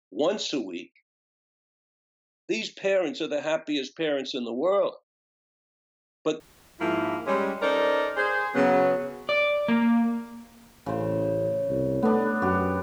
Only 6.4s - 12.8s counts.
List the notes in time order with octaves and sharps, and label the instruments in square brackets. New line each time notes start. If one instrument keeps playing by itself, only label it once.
[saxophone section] G#2 F3 A#3 E4
G3 G#3 C#4
C#4 D#4 A4 A#4 C5 D5
G#4 C5
C#3 F#3 B3
[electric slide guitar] D5
A#3
[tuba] A1 [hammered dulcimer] C#3 C5
[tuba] C2
[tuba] A3 [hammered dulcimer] B3 D4
[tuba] F#2 [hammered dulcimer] F#4 G4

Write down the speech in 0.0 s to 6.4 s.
once a week. These parents are the happiest parents in the world. But